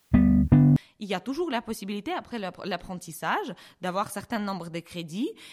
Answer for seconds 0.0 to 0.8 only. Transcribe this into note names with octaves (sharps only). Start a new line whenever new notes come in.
D2 G3 B3
D3 B3 D4